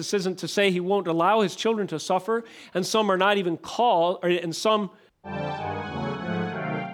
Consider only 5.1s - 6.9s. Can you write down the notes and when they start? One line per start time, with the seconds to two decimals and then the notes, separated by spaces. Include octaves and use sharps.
5.23 F2 D3 G3 G5 A5
5.55 G2 D#3 G#3 F#5 G#5
5.86 E2 C#3 F#3 A3
6.18 G#2 F3 A3 F#5 G#5
6.50 C3 D#3 F#3 A3 F5 G5